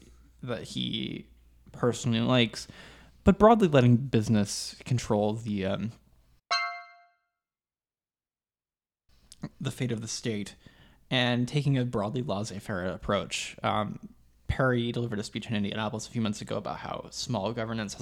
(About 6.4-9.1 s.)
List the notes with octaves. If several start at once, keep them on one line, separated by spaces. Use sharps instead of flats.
F5 C#6 E6 F6 G6 C7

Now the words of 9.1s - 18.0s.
the fate of the state and taking a broadly laissez-faire approach. Um, Perry delivered a speech in Indianapolis a few months ago about how small governance has